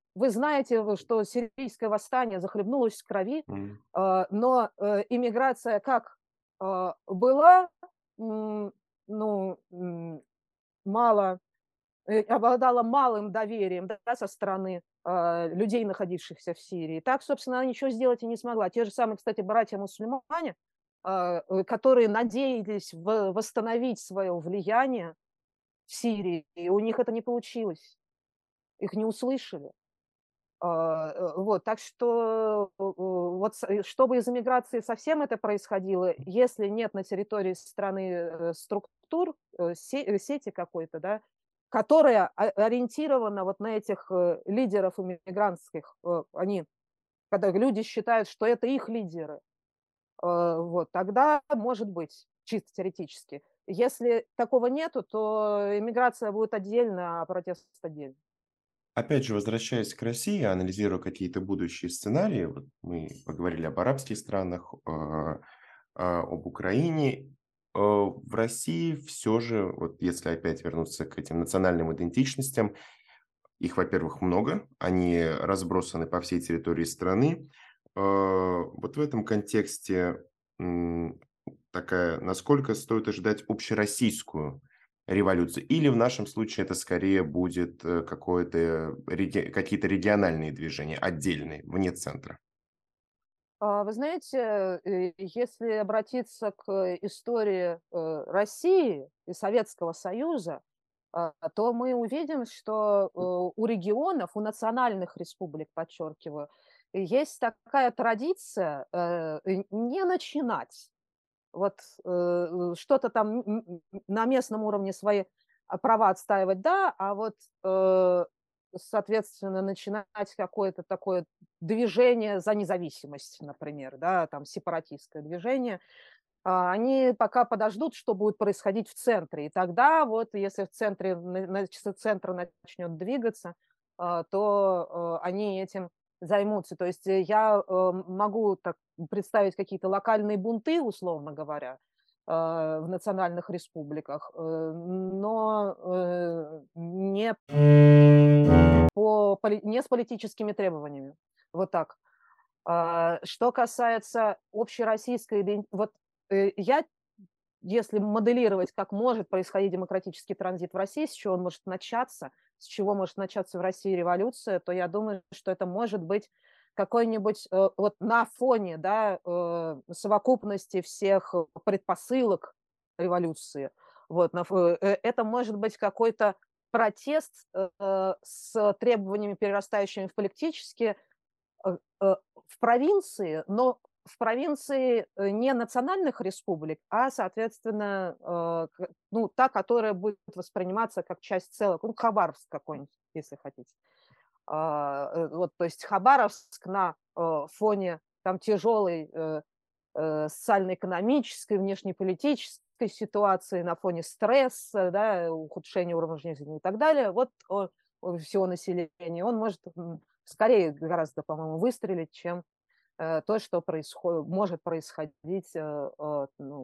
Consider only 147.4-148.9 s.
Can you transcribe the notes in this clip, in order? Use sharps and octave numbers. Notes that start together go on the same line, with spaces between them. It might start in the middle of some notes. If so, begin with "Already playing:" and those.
D3
E2